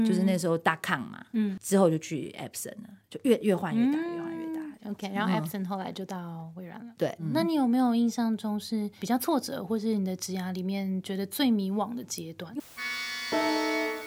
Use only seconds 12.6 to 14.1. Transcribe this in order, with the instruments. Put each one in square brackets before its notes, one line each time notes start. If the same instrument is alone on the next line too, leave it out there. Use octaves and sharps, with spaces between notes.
[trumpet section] A#3 B3 C#6
[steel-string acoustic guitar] D#4 A4 E5